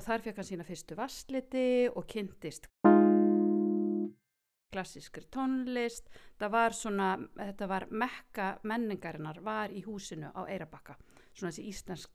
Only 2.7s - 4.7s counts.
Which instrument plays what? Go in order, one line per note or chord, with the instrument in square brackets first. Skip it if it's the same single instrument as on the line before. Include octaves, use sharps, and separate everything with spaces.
[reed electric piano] G#3 D#4 F4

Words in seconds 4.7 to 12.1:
klassískri tónlist. Það var svona, þetta var mekka menningarinnar var í húsinu á Eirabakka, svona þessi íslensk